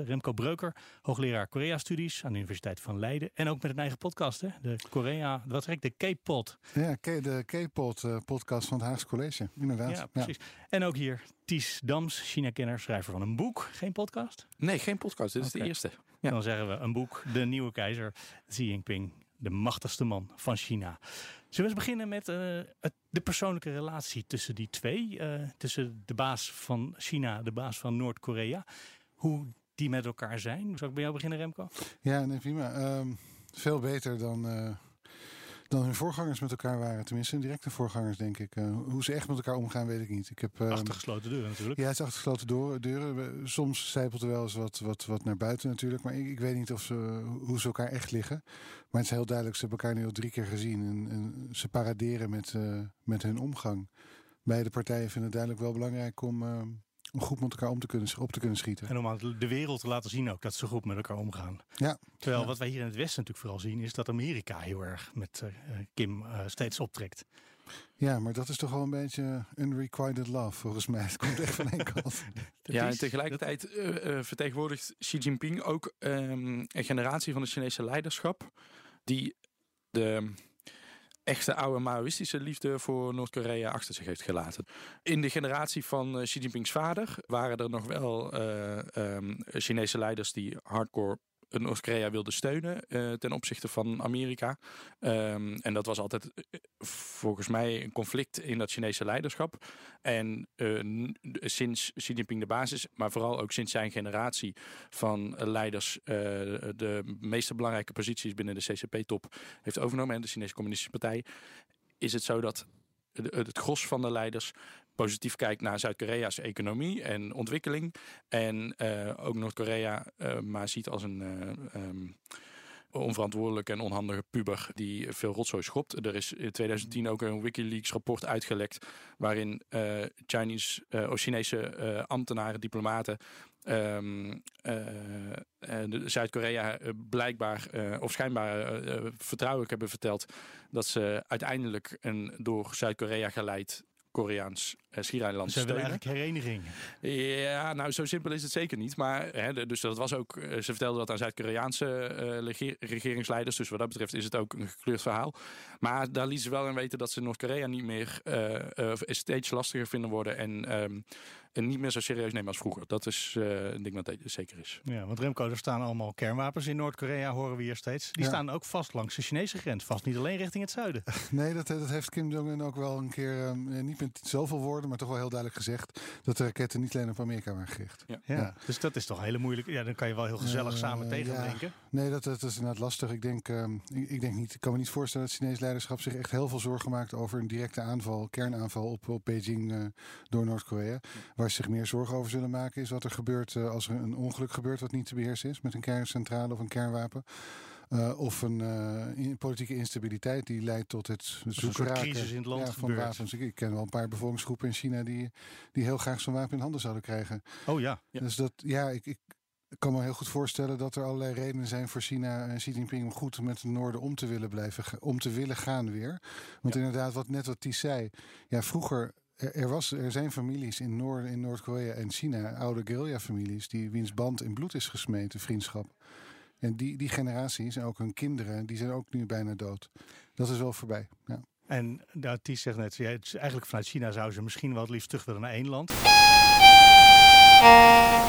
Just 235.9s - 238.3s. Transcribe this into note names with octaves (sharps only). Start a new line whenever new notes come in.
G#5
G5
A#3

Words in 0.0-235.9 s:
Remco Breuker, hoogleraar Korea-studies aan de Universiteit van Leiden. En ook met een eigen podcast, hè? de Korea, wat zeg ik, de K-pod. Ja, de K-pod uh, podcast van het Haagse College, inderdaad. Ja, precies. En ook hier Ties Dams, China-kenner, schrijver van een boek. Geen podcast? Nee, geen podcast. Dit is de eerste. Ja. Dan zeggen we een boek, De Nieuwe Keizer, Xi Jinping de machtigste man van China. Zullen we eens beginnen met uh, de persoonlijke relatie tussen die twee? Uh, tussen de baas van China, de baas van Noord-Korea. Hoe die met elkaar zijn. Zal ik bij jou beginnen, Remco? Ja, nee, prima. Um, veel beter dan, uh, dan hun voorgangers met elkaar waren. Tenminste, directe voorgangers, denk ik. Uh, hoe ze echt met elkaar omgaan, weet ik niet. Ik heb, uh, achter gesloten deuren natuurlijk. Ja, het is achter gesloten deuren. Soms zijpelt er wel eens wat, wat, wat naar buiten natuurlijk. Maar ik, ik weet niet of ze, hoe ze elkaar echt liggen. Maar het is heel duidelijk, ze hebben elkaar nu al drie keer gezien. En, en ze paraderen met, uh, met hun omgang. Beide partijen vinden het duidelijk wel belangrijk om om goed met elkaar om te kunnen, op te kunnen schieten. En om aan de wereld te laten zien ook dat ze goed met elkaar omgaan. Ja. Terwijl ja. wat wij hier in het Westen natuurlijk vooral zien... is dat Amerika heel erg met uh, Kim uh, steeds optrekt. Ja, maar dat is toch wel een beetje unrequited love volgens mij. Het komt echt van één kant. ja, en tegelijkertijd uh, vertegenwoordigt Xi Jinping ook um, een generatie van het Chinese leiderschap... die de echte oude Maoïstische liefde voor Noord-Korea achter zich heeft gelaten. In de generatie van Xi Jinpings vader waren er nog wel uh, um, Chinese leiders die hardcore Noord-Korea wilden steunen uh, ten opzichte van Amerika. Um, en dat was altijd uh, volgens mij een conflict in dat Chinese leiderschap. En uh, sinds Xi Jinping de basis, maar vooral ook sinds zijn generatie van leiders de meeste belangrijke posities binnen de CCP-top heeft overgenomen en de Chinese Communistische Partij, is het zo dat het gros van de leiders positief kijkt naar Zuid-Korea's economie en ontwikkeling. En uh, ook Noord-Korea uh, maar ziet als een uh, um, onverantwoordelijke en onhandige puber die veel rotzooi schopt. Er is in 2010 ook een Wikileaks rapport uitgelekt waarin uh, Chinese, uh, of Chinese uh, ambtenaren, diplomaten um, Zuid-Korea blijkbaar of schijnbaar vertrouwelijk hebben verteld dat ze uiteindelijk een door Zuid-Korea geleid Koreaans schiereiland Ze willen eigenlijk hereniging. Ja, nou zo simpel is het zeker niet. Maar hè, dus dat was ook. Ze vertelden dat aan Zuid-Koreaanse uh, regeringsleiders. Dus wat dat betreft is het ook een gekleurd verhaal. Maar daar lieten ze wel in weten dat ze Noord-Korea niet meer uh, steeds lastiger vinden worden en, um, en niet meer zo serieus nemen als vroeger. Dat is een ding wat zeker is. Ja, want Remco, er staan allemaal kernwapens in Noord-Korea, horen we hier steeds. Die ja. staan ook vast langs de Chinese grens, vast niet alleen richting het zuiden. Nee, dat, dat heeft Kim Jong-un ook wel een keer um, niet met zoveel woorden, maar toch wel heel duidelijk gezegd dat de raketten niet alleen op Amerika waren gericht. Ja. Ja. ja. Dus dat is toch hele moeilijk. Ja, dan kan je wel heel gezellig uh, samen tegendenken. Ja. Nee, dat, dat is inderdaad lastig. Ik denk, um, ik, ik, denk niet, ik kan me niet voorstellen dat het Chinees leiderschap zich echt heel veel zorgen maakt over een directe aanval, kernaanval op, op Beijing uh, door Noord-Korea. Waar ze zich meer zorgen over zullen maken is wat er gebeurt uh, als er een ongeluk gebeurt wat niet te beheersen is met een kerncentrale of een kernwapen. Uh, of een uh, politieke instabiliteit die leidt tot het zoeken crisis in het land ja, van wapens. Ik, ik, ken wel een paar bevolkingsgroepen in China die, die heel graag zo'n wapen in handen zouden krijgen. Oh ja. ja. Dus dat, ja, ik, ik kan me heel goed voorstellen dat er allerlei redenen zijn voor China en Xi Jinping om goed met het noorden om te willen blijven, om te willen gaan weer. Want ja. inderdaad, wat net wat Ties zei, ja, vroeger er, was, er zijn families in, Noord, in Noord-Korea en China, oude guerrilla-families, die wiens band in bloed is gesmeten, vriendschap. En die, die generaties en ook hun kinderen, die zijn ook nu bijna dood. Dat is wel voorbij. Ja. En de artiest zegt net, ja, het is eigenlijk vanuit China zou ze misschien wel het liefst terug willen naar één land.